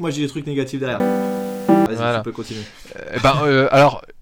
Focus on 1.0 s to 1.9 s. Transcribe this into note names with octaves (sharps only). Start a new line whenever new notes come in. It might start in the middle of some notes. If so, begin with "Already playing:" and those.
Already playing: G3 B3
E3 G3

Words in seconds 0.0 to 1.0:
Moi, j'ai des trucs négatifs derrière.